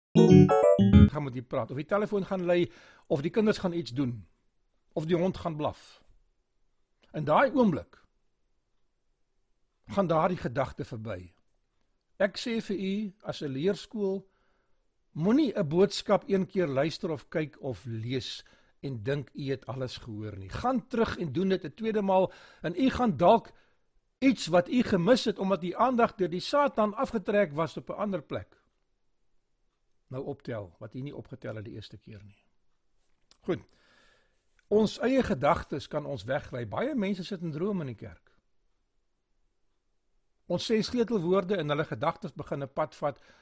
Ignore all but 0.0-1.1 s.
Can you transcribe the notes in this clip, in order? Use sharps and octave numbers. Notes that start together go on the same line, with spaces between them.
E3 A3 F#4 A#4
G2 D3 F#3 D4 F#4
A4 C#5 F#5 G#5 E6
B4 D5 E5
A2 G3
E2 G2 C#3 G#3